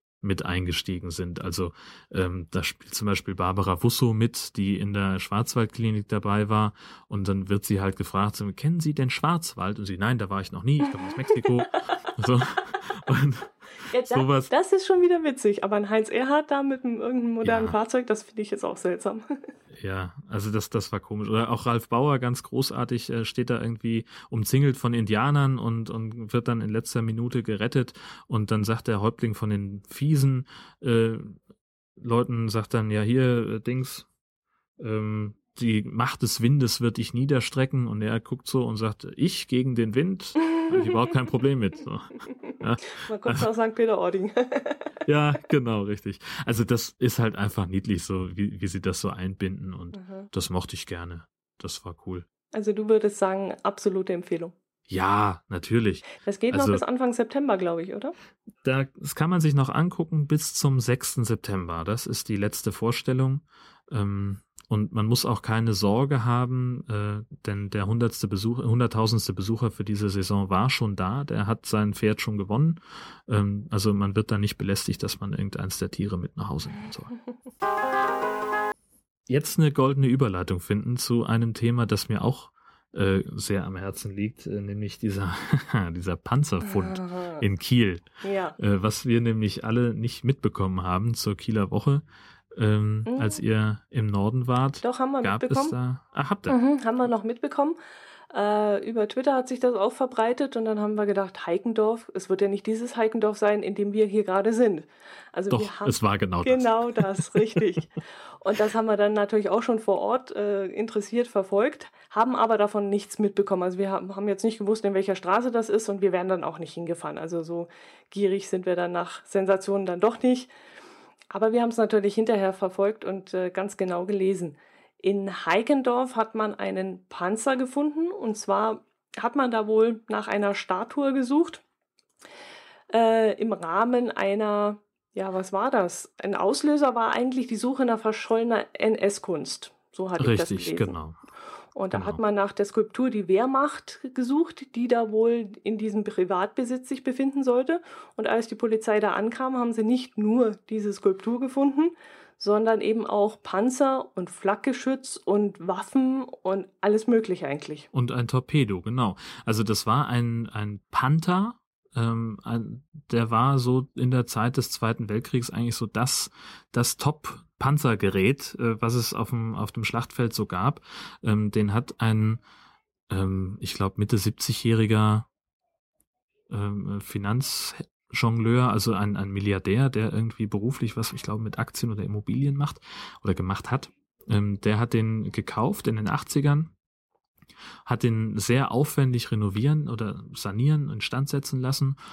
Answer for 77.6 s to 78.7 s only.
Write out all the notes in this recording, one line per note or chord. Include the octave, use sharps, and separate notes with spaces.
G#3 G4
G#4
C4
G4
G#3
A#4
G#3 B4
G#3
G#4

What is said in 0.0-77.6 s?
mit eingestiegen sind. Also ähm, da spielt zum Beispiel Barbara Wusso mit, die in der Schwarzwaldklinik dabei war. Und dann wird sie halt gefragt, kennen Sie den Schwarzwald? Und sie, nein, da war ich noch nie, ich komme aus Mexiko. so. Und ja, das, sowas. das ist schon wieder witzig, aber ein Heinz Erhardt da mit einem irgendeinem modernen ja. Fahrzeug, das finde ich jetzt auch seltsam. Ja, also das, das war komisch. Oder auch Ralf Bauer, ganz großartig, äh, steht da irgendwie umzingelt von Indianern und, und wird dann in letzter Minute gerettet. Und dann sagt der Häuptling von den fiesen äh, Leuten, sagt dann, ja hier, äh, Dings, ähm, die Macht des Windes wird dich niederstrecken und er guckt so und sagt, ich gegen den Wind, habe ich überhaupt kein Problem mit. So. Ja. Man kommt aus St. Peter-Ording. ja, genau, richtig. Also das ist halt einfach niedlich so, wie, wie sie das so einbinden und mhm. das mochte ich gerne. Das war cool. Also du würdest sagen, absolute Empfehlung. Ja, natürlich. Das geht also, noch bis Anfang September, glaube ich, oder? Da, das kann man sich noch angucken bis zum 6. September. Das ist die letzte Vorstellung. Ähm, und man muss auch keine Sorge haben, äh, denn der hundertste Besucher, hunderttausendste Besucher für diese Saison war schon da. Der hat sein Pferd schon gewonnen. Ähm, also man wird da nicht belästigt, dass man irgendeins der Tiere mit nach Hause nehmen soll.